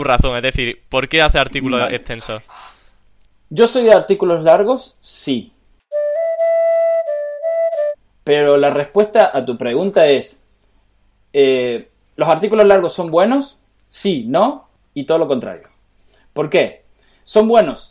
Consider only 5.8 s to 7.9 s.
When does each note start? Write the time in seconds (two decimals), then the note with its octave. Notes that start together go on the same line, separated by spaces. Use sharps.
5.93 D5
6.16 E5
6.39 E5
7.07 D5
7.42 E5
7.72 E5
7.76 D5